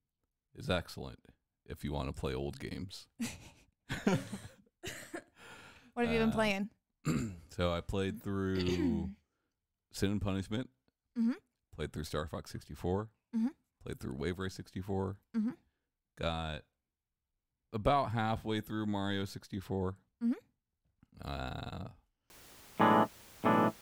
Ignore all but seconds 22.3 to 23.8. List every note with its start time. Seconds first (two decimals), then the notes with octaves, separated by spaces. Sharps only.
22.80 B1 A2 E3 G#3 D4
23.44 B1 A2 E3 G#3 D4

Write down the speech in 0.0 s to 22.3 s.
is excellent if you want to play old games. What have you been Uh, playing? so I played through Sin and Punishment. Mhm. Played through Star Fox 64. Mhm. Played through Wave Race 64. Mhm. Got about halfway through Mario 64. Mhm. Uh,